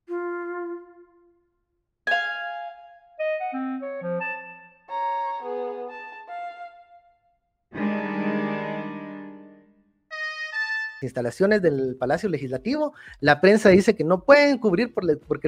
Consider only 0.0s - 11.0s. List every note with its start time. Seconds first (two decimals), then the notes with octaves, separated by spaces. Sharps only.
0.08 F4
2.07 F5 G#5
3.19 D#5
3.41 F#5
3.53 C4
3.82 C#5
4.02 F3
4.20 A5
4.90 C#5 A#5
5.43 B3 G#4
5.90 A5
6.28 F5
7.74 D#3 G3 G#3 D4
10.11 D#5
10.52 A5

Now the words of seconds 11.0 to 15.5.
instalaciones del Palacio Legislativo. La prensa dice que no pueden cubrir porque